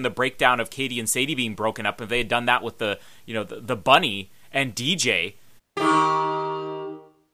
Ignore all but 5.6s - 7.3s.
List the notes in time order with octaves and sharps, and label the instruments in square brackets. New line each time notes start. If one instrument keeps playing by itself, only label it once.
[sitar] D#3 G4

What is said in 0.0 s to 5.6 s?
the breakdown of Katie and Sadie being broken up. If they had done that with the you know the, the bunny and DJ,